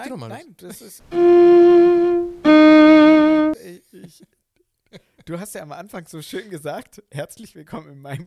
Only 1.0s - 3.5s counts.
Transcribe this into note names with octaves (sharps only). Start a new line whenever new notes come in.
F4
D#4